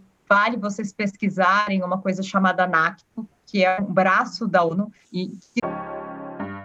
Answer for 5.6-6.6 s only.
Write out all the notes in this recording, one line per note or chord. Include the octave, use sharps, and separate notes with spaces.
C#2 F3 C#4 D#4 G4 C#6
G2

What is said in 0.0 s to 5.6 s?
vale vocês pesquisarem uma coisa chamada NACTO, que é um braço da ONU e que